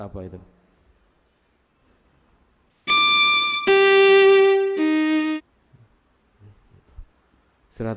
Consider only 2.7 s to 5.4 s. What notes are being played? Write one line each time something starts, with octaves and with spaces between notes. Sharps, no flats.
D6
G4
D#4